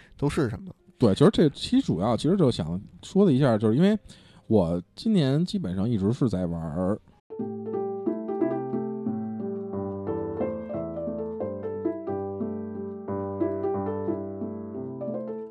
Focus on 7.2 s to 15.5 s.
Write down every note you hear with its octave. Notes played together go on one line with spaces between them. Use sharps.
A4
A2 G4
A4
G3 G4
A3 E4
G4
C3 E4
G4
A3 G4
A2
G3
G2
E2 A4
A4
A3 C5
D5
E2 E5
D5
A3
A4
G2 C5
A4
G3
E4
G2 G4
A3
G3
G2
G3 E4
G4
G2
A4
G2 E4
A3
C3
D5
A3
C5
A4